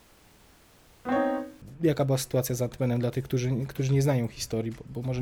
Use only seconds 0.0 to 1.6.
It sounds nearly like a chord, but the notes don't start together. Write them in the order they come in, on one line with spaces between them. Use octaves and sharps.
B3 C4 C#5 D#4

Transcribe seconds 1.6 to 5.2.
jaka była sytuacja z Antmanem dla tych, którzy, którzy nie znają historii, bo, bo może